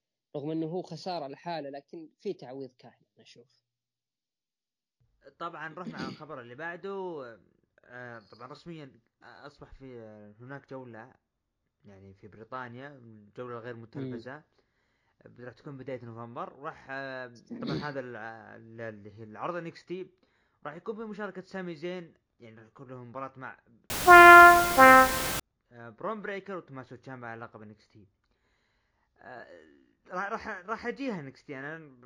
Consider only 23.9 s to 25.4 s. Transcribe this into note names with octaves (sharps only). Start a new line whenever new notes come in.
F4
C4